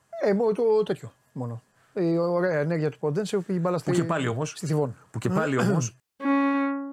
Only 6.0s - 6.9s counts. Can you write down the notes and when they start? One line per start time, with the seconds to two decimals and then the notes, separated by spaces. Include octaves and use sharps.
6.22 C#4